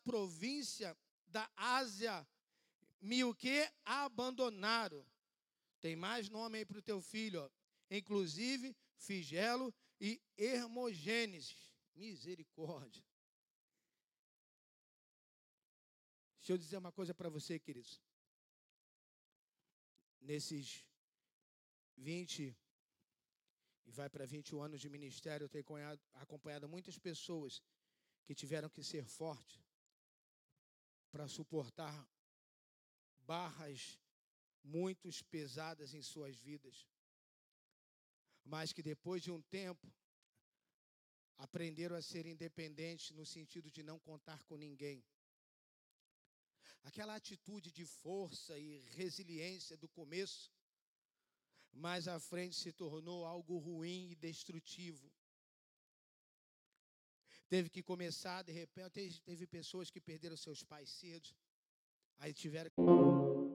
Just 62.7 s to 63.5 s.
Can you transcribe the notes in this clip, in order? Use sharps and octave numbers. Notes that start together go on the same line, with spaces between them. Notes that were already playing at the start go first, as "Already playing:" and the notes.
F2
F3
C#3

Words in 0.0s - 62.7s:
província da Ásia me o que? Abandonaram. Tem mais nome aí para o teu filho, ó. inclusive Figelo e Hermogênesis. Misericórdia. Deixa eu dizer uma coisa para você, queridos. Nesses 20 e vai para 21 anos de ministério, eu tenho acompanhado muitas pessoas que tiveram que ser fortes para suportar barras muito pesadas em suas vidas, mas que depois de um tempo aprenderam a ser independentes no sentido de não contar com ninguém. Aquela atitude de força e resiliência do começo, mais à frente se tornou algo ruim e destrutivo. Teve que começar, de repente, teve pessoas que perderam seus pais cedo, aí tiveram